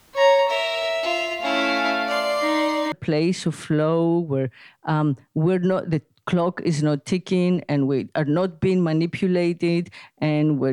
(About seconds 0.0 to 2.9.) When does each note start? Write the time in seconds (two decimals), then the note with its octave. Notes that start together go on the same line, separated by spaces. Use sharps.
0.14 C#5 A#5
0.49 A#4 E5
1.03 F4
1.42 A3 C#4 E4 F5
2.08 D5 C6
2.41 D#4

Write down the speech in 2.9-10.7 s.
place of flow where um, we're not, the clock is not ticking and we are not being manipulated and we